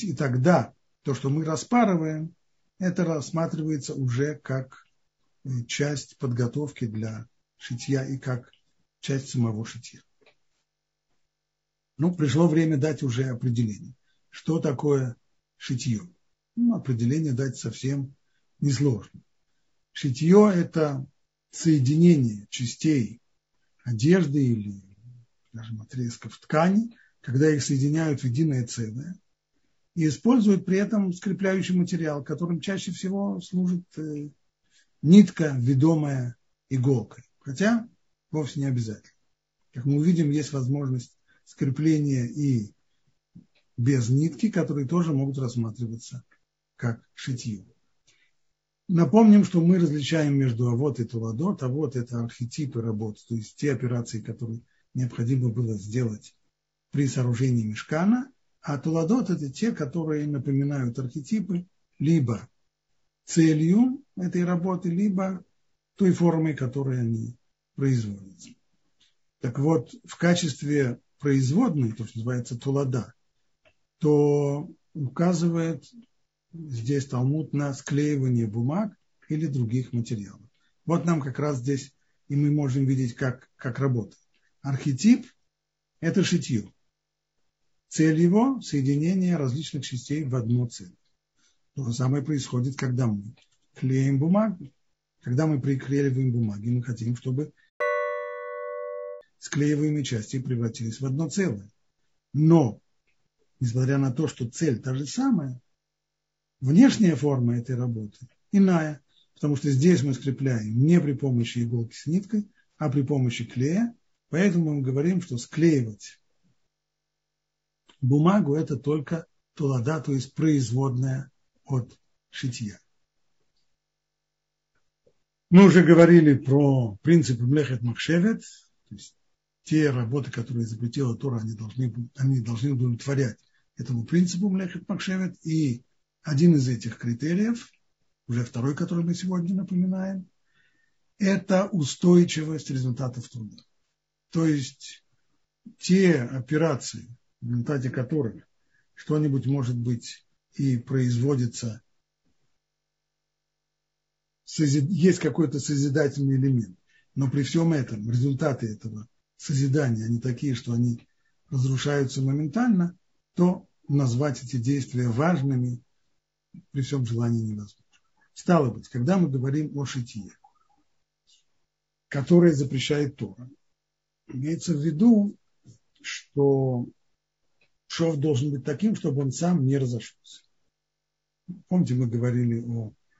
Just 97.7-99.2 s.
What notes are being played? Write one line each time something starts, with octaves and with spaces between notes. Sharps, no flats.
B4 D5 C#6 B6